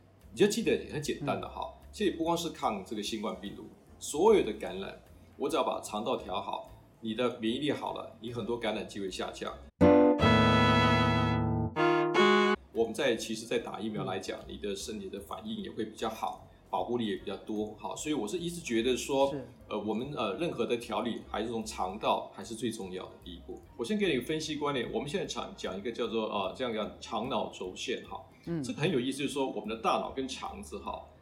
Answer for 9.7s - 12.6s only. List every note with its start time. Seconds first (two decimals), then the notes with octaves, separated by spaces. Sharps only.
9.81 B3 D4 F4
10.19 D#2 A2 B3 E5
11.76 D#3 F4
12.14 G#3 F#4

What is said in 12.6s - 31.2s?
我们在其实，在打疫苗来讲，你的身体的反应也会比较好，保护力也比较多。好，所以我是一直觉得说，呃，我们呃任何的调理还是从肠道还是最重要的第一步。我先给你一个分析观点，我们现在讲讲一个叫做呃这样讲肠脑轴线哈，嗯，这个很有意思，就是说我们的大脑跟肠子哈，